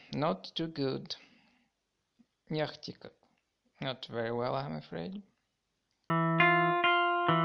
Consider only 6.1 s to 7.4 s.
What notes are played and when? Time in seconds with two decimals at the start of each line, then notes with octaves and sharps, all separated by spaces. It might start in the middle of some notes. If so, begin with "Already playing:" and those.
Already playing: E3
6.40 F4
6.84 F4
7.28 E3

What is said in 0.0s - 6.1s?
Not too good. Не ахти как. Not very well, I'm afraid.